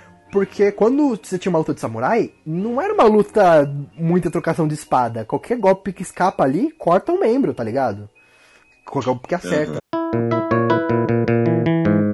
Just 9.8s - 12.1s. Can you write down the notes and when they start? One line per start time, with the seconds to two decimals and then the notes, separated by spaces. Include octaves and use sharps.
9.93 E4
10.13 A#2
10.31 E4 E5
10.51 A#2 C#5
10.70 E4 B4
10.89 A#2
11.09 A#2
11.28 A#2
11.46 E3
11.66 E3
11.85 G#2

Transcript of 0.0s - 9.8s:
porque quando você tinha uma luta de samurai, não era uma luta muita trocação de espada. Qualquer golpe que escapa ali corta um membro, tá ligado? Qualquer golpe que acerta.